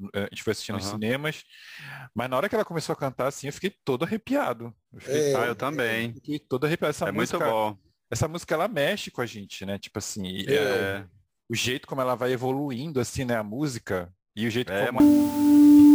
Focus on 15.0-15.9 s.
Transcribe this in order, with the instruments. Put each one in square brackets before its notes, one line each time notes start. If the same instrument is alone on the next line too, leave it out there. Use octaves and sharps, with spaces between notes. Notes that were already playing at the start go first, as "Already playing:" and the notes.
Already playing: [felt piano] D4